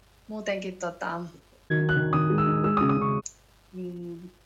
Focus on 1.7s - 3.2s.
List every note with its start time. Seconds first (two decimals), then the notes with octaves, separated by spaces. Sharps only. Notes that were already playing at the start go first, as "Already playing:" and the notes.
Already playing: D#3 F#3 G#6
1.80 D#4
1.89 F#6
1.96 D#3
2.13 D#3 D#6
2.30 G#3
2.38 E6
2.46 D#4
2.64 G#3 E6
2.77 D#6
2.81 C#3
2.89 D#6
2.97 C#3 C#6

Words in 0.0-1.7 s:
muutenkin tota,